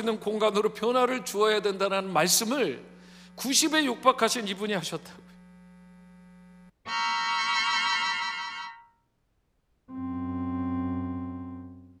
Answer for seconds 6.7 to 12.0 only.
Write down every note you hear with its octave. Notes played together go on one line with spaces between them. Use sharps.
A#5 B5 C#6 E6 F6 G6
F#2 C4